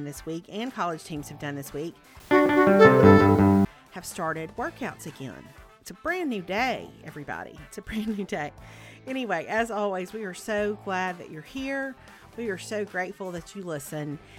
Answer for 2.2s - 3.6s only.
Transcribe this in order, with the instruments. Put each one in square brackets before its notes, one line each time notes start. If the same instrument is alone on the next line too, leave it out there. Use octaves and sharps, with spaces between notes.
[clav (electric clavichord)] D4 [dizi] F#4
[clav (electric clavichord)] D4
[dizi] F#4
[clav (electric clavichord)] G3
[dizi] A4
[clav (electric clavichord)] C3
[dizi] B4
[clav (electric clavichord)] G2 [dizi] A4
[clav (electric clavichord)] G2
G2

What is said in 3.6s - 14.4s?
have started workouts again. It's a brand new day, everybody. It's a brand new day. Anyway, as always, we are so glad that you're here. We are so grateful that you listen,